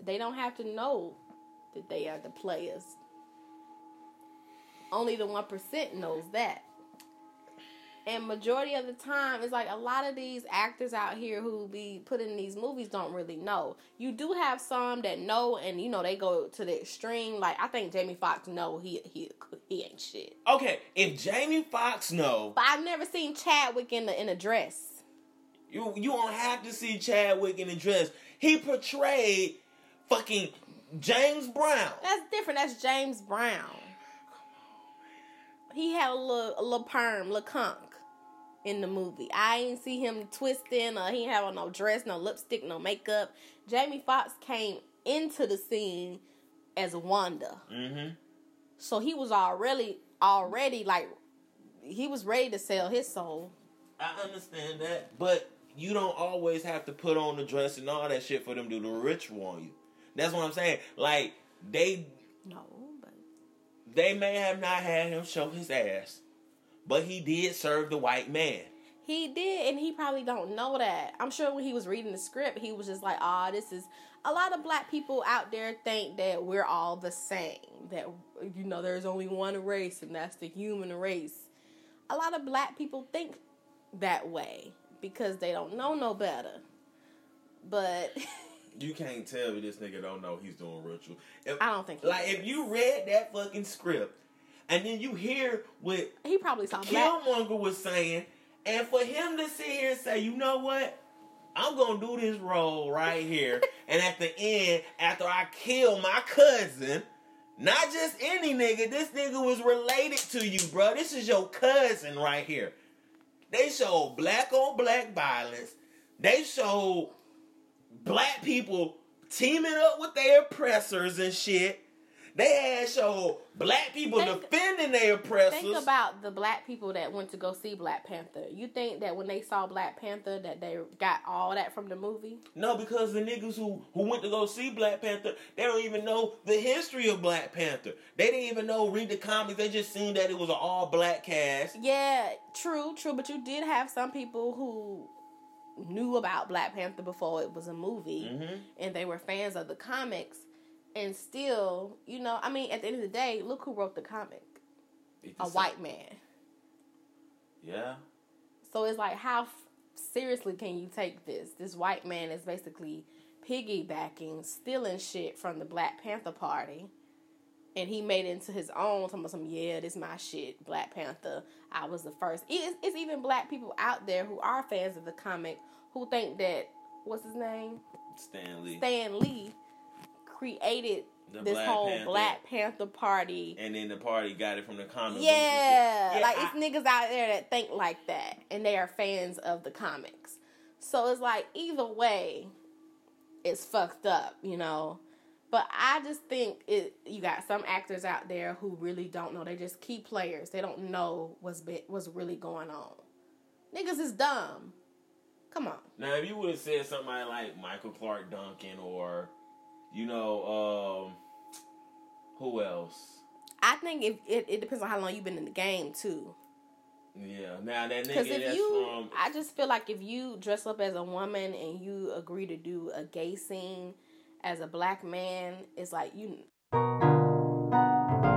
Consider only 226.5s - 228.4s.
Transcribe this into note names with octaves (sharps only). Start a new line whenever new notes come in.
B2 A#4 A#5 C#6 A#6
B2 D3 F4 G#5 A#5 B6
B3 F#5 A#5
A2 C3
A#1 C5 F5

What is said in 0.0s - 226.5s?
They don't have to know that they are the players. Only the one percent knows that. And majority of the time, it's like a lot of these actors out here who be put in these movies don't really know. You do have some that know, and you know they go to the extreme. Like I think Jamie Foxx know he he he ain't shit. Okay, if Jamie Foxx know, But I've never seen Chadwick in the in a dress. you you don't have to see Chadwick in a dress. He portrayed fucking James Brown. That's different. That's James Brown. He had a little a little perm, little conk in the movie. I ain't see him twisting or he have on no dress, no lipstick, no makeup. Jamie Foxx came into the scene as Wanda. Mm-hmm. So he was already already like he was ready to sell his soul. I understand that, but you don't always have to put on the dress and all that shit for them to do the ritual on you. That's what I'm saying. Like they No, they may have not had him show his ass, but he did serve the white man. He did, and he probably don't know that. I'm sure when he was reading the script, he was just like, "Ah, this is." A lot of black people out there think that we're all the same. That you know, there's only one race, and that's the human race. A lot of black people think that way because they don't know no better. But You can't tell me this nigga don't know he's doing ritual. If, I don't think like is. if you read that fucking script and then you hear what he probably saw black. Killmonger was saying, and for him to sit here and say, you know what? I'm gonna do this role right here, and at the end, after I kill my cousin, not just any nigga, this nigga was related to you, bro. This is your cousin right here. They showed black on black violence. They showed black people teaming up with their oppressors and shit. They had show black people Think- defending their oppressors. Think about the black people that went to go see Black Panther. You think that when they saw Black Panther that they got all that from the movie? No, because the niggas who, who went to go see Black Panther, they don't even know the history of Black Panther. They didn't even know read the comics. They just seen that it was an all black cast. Yeah, true, true. But you did have some people who knew about Black Panther before it was a movie, Mhm. and they were fans of the comics. And still, you know, I mean, at the end of the day, look who wrote the comic a white man. Yeah. So it's like, how f- seriously can you take this? This white man is basically piggybacking, stealing shit from the Black Panther Party. And he made it into his own, talking about some, yeah, this my shit, Black Panther. I was the first. It's, it's even black people out there who are fans of the comic who think that, what's his name? Stanley. Stan Lee created The this Black whole Panther. Black Panther Party. and then the party got it from the comic Yeah, shit. like I- it's niggas out there that think like that, and they are fans of the comics. So it's like either way, it's fucked up, you know. But I just think it. You got some actors out there who really don't know. They just key players. They don't know what's be, what's really going on. Niggas is dumb. Come on. Now, if you would have said somebody like Michael Clarke Duncan or, you know, um, who else? I think if it, it depends on how long you've been in the game too. Yeah. Now that nigga if that's you, from I just feel like if you dress up as a woman and you agree to do a gay scene as a black man, it's like you.